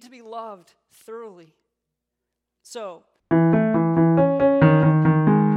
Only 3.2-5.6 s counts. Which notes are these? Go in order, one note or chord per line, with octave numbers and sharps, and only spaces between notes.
E3
A3
E3
E3
C#4
C#4
D#3
D#3
D#3
G#3